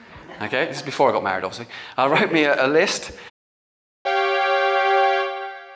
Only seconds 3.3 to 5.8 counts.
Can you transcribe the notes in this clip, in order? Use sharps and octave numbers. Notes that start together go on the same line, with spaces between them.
G4 C#5 F5 G5